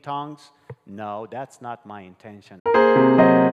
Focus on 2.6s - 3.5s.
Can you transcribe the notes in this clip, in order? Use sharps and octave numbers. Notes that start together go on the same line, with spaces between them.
A#4
A#3 G#4 C5
C3
F#3 C5 D#5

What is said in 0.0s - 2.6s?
tongues? No, that's not my intention